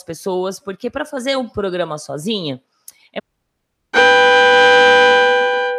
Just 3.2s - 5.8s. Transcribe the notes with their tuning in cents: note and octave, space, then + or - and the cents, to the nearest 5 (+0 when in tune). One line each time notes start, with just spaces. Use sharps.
B4 +0 G5 +20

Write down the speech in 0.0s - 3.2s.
pessoas, porque para fazer um programa sozinha é